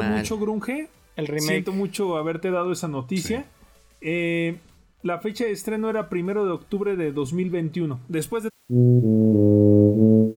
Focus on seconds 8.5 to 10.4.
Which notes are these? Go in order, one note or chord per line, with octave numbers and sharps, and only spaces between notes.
B2
A2
G#2
A2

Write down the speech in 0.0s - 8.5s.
mucho, Grunge. El remake. Siento mucho haberte dado esa noticia. Eh, la fecha de estreno era primero de octubre de 2021. Después de